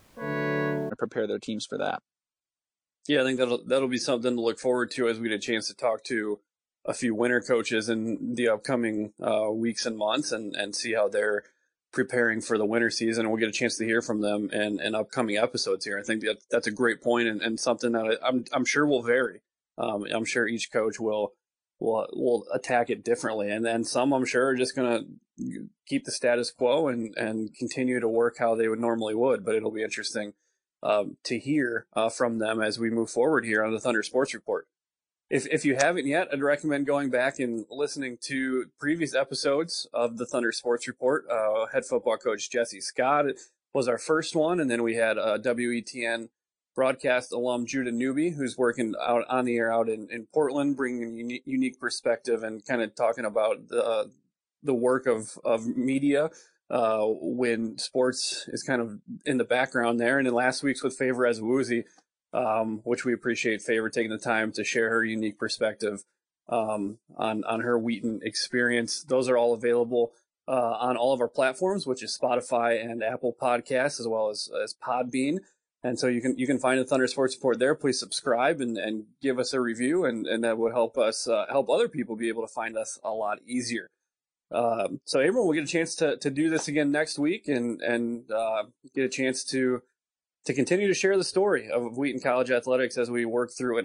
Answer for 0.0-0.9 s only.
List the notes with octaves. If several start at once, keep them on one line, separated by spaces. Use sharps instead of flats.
D3 F#3 A3 B4 C#5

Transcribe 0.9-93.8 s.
to prepare their teams for that. Yeah, I think that'll that'll be something to look forward to as we get a chance to talk to a few winter coaches in the upcoming uh, weeks and months and, and see how they're preparing for the winter season. And we'll get a chance to hear from them in, in upcoming episodes here. I think that that's a great point and, and something that I, am I'm, I'm sure will vary. Um, I'm sure each coach will will will attack it differently, and then some I'm sure are just going to keep the status quo and and continue to work how they would normally would. But it'll be interesting um, to hear uh, from them as we move forward here on the Thunder Sports Report if if you haven't yet, I'd recommend going back and listening to previous episodes of the Thunder Sports Report. Uh, head football coach Jesse Scott was our first one, and then we had uh, WETN broadcast alum Judah Newby, who's working out on the air out in, in Portland, bringing a unique, unique perspective and kind of talking about the the work of of media uh, when sports is kind of in the background there. And in last week's with Favor as Woozy, um, which we appreciate Favor taking the time to share her unique perspective um, on on her Wheaton experience. Those are all available uh, on all of our platforms, which is Spotify and Apple Podcasts, as well as as Podbean. And so you can you can find the Thunder Sports Report there. Please subscribe and, and give us a review, and, and that would help us uh, help other people be able to find us a lot easier. Um, so Abram, we'll get a chance to, to do this again next week and and uh, get a chance to to continue to share the story of Wheaton College athletics as we work through an